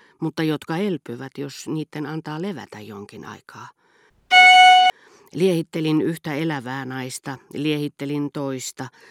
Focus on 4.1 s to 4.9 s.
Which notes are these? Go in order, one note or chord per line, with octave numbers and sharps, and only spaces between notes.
F#5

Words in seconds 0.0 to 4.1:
mutta jotka elpyvät, jos niiden antaa levätä jonkin aikaa.